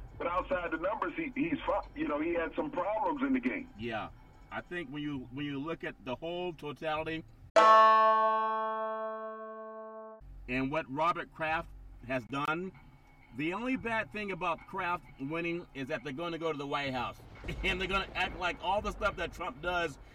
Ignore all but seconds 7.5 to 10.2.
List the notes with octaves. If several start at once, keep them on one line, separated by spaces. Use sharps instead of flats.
A3 E5